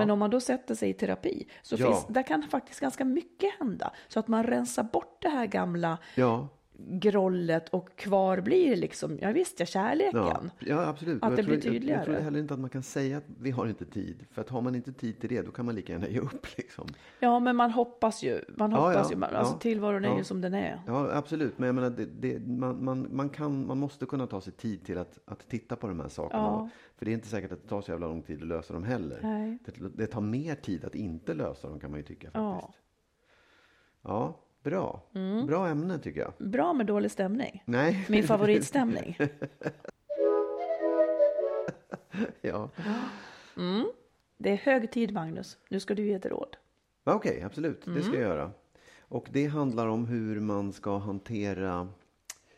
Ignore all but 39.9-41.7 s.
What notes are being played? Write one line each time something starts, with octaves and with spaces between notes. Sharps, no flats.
D5
E4 G#4 B4 C#5
F5
E5
E4 G#4 B4 D#5
D#5
D5
F#4 A4 C#5 D#5